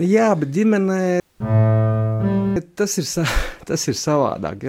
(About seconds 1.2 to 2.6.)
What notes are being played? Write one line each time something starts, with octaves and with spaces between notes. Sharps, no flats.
A2
G3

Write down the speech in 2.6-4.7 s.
tas ir, tas ir savādāk.